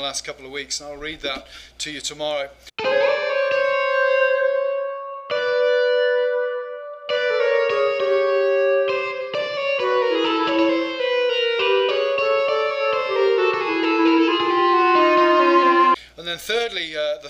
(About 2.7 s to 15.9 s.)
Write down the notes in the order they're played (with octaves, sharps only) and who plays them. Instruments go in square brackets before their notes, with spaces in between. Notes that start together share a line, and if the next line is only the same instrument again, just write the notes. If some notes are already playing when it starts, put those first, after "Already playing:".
[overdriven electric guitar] A4
[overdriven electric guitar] G#4 [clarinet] C5
[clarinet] C#5
[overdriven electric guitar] D5
[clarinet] C5
[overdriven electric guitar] C#5
C#5
[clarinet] B4 [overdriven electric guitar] D5
[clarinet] B4 [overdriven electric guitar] D5
[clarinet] A4
[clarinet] A#4 [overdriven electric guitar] C#5
[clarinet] G#4 [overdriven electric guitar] C#5
[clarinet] G4 [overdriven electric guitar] C#5
[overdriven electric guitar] C5
D5
C#5
[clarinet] F#4 [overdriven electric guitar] B4
[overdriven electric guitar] A#4
[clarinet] E4
[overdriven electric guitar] G#4
A4
[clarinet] E4
[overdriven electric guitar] C#5
C#5
C5
B4
A#4
[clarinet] G4 [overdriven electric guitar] B4
[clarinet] G#4 [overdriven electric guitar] C#5
[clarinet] A4 [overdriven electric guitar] C#5
[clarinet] A4 [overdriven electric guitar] D5
[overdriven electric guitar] C#5
[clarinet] A4
[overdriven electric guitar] C5
[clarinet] G4
[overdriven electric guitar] A#4
[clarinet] F#4 [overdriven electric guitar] A4
[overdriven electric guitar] A4
G#4
[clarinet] E4
[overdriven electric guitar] A4
[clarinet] E4
[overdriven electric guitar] A#4
[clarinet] E4 [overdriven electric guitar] A4
[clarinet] F4 [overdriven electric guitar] G#4
[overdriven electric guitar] G#4
G4
F#4
D#4
D#4
C#4
C4